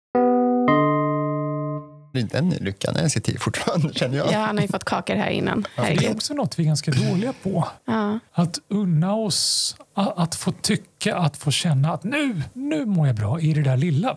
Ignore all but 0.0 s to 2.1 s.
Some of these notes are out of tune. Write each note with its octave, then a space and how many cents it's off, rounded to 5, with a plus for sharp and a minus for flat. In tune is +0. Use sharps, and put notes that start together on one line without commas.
B3 +0 G4 -10
D3 +0 D#5 +0 C6 +0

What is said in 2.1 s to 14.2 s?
den, den lyckan den sitter i fortfarande, känner jag. Ja, han har ju fått kakor här innan. För det är också något vi är ganska dåliga på. Ja. Att unna oss att få tycka, att få känna att nu, nu mår jag bra i det där lilla.